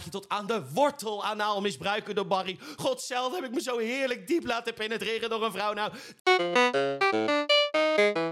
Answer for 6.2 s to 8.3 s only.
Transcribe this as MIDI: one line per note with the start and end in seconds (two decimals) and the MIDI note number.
6.27 6.36 66
6.39 6.53 53
6.55 6.67 59
6.74 6.95 49
7.01 7.09 67
7.12 7.23 45
7.28 7.41 62
7.50 7.65 74
7.74 7.95 63
7.98 8.09 56
8.16 8.29 52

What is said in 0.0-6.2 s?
je tot aan de wortel anaal misbruiken door Barry. God heb ik me zo heerlijk diep laten penetreren door een vrouw. Nou,